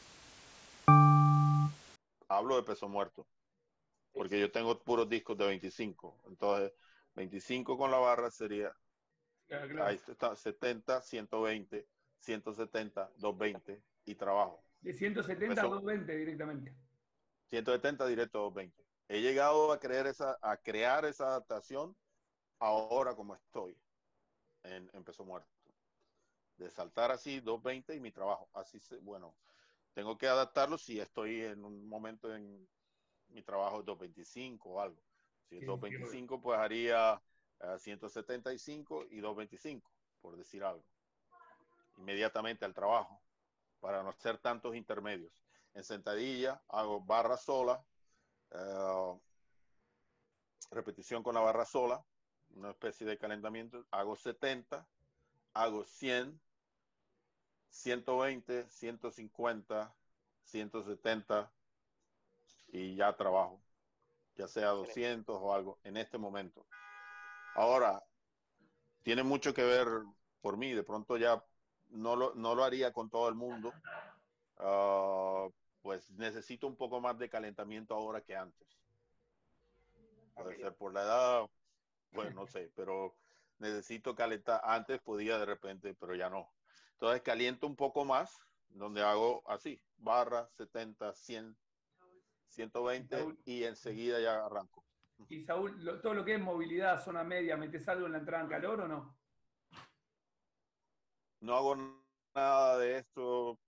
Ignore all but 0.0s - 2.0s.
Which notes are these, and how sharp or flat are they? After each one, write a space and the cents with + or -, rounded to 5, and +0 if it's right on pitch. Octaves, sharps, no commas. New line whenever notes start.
D3 +0 G5 +10 D6 +0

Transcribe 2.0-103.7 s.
Hablo de peso muerto, porque yo tengo puros discos de 25. Entonces, 25 con la barra sería ahí está 70, 120, 170, 220 y trabajo. De 170 peso, a 220 directamente. 170 directo a 220. He llegado a creer esa, a crear esa adaptación ahora como estoy en, peso muerto de saltar así 220 y mi trabajo. Así, se, bueno, tengo que adaptarlo si estoy en un momento en mi trabajo 225 o algo. Si es 225, pues haría uh, 175 y 225, por decir algo. Inmediatamente al trabajo, para no hacer tantos intermedios. En sentadilla hago barra sola, uh, repetición con la barra sola, una especie de calentamiento, hago 70, hago 100, 120, 150, 170 y ya trabajo, ya sea 200 o algo en este momento. Ahora, tiene mucho que ver por mí, de pronto ya no lo, no lo haría con todo el mundo, uh, pues necesito un poco más de calentamiento ahora que antes. Puede ser por la edad, bueno, no sé, pero necesito calentar. Antes podía de repente, pero ya no. Entonces caliento un poco más, donde hago así, barra, 70, 100, 120 Saúl, y enseguida ya arranco. Y Saúl, lo, todo lo que es movilidad, zona media, ¿metes algo en la entrada en calor o no? No hago nada de esto.